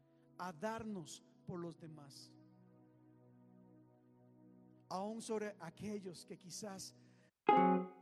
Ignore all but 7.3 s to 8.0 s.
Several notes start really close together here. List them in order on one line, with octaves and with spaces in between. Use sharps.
G#4 C4 F#3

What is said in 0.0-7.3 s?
a darnos por los demás. Aún sobre aquellos que quizás